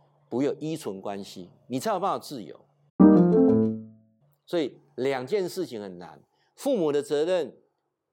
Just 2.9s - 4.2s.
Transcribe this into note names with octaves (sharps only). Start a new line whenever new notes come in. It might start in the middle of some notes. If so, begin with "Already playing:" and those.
G3 A#3 D#4
F3
A3 C4
A2